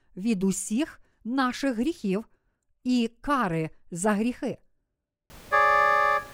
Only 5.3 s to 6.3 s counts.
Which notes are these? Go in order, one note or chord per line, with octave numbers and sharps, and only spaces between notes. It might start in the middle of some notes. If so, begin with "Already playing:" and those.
G#4 C#5 D5